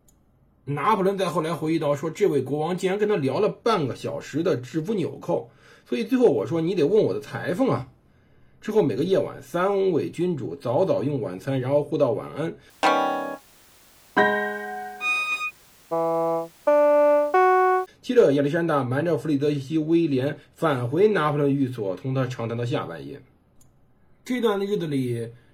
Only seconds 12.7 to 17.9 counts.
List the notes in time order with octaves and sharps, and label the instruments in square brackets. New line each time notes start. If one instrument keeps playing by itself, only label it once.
[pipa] D#3 G3 B3 C#4
[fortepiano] G#3 B5 [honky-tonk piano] F#5 G6 A#6
[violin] D#6
[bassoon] E3
D4
F#4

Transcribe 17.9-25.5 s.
接着，亚历山大瞒着弗里德西威廉返回拿破仑寓所，同他长谈到下半夜。这段的日子里，